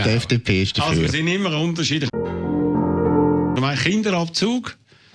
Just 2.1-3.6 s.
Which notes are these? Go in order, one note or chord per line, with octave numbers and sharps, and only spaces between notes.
F1 A#4
D3
A#4
F1
A#4
D3 A4